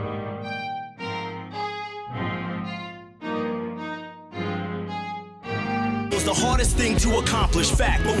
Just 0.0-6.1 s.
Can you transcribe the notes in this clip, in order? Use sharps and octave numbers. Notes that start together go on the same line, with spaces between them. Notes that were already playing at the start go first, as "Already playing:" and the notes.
Already playing: A#1 G#2 D#3 G3
G5
G#2 F3 C4 A#4
G#4
A#1 G#2 F3 C4
F4
G2 F3 A#3 D#4
D#4
G2 F3 G#3 C4 F4
G#4
G#1 G#2 F3 A#3 G4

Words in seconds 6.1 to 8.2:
go's the hardest thing to accomplish. Fact, but